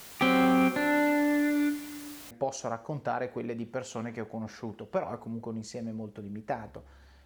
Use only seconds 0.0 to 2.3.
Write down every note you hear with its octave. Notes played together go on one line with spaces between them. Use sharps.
F#3 C4 G4
D4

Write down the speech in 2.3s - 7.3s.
posso raccontare quelle di persone che ho conosciuto, però è comunque un insieme molto limitato.